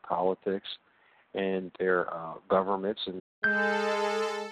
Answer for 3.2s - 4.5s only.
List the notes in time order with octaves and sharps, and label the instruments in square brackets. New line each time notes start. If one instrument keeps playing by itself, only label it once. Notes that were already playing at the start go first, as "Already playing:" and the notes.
[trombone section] G#3 [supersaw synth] A4 [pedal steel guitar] G6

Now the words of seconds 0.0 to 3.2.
politics and their uh, governments and